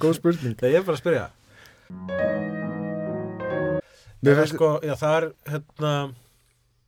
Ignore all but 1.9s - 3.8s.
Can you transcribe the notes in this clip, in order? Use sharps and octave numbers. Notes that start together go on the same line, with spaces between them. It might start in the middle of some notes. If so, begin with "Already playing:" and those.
Already playing: F#2
C#5
G#2 E3 D#5
G#2 E3
A2 F#3
C5
E2 D#3 F#3 C#5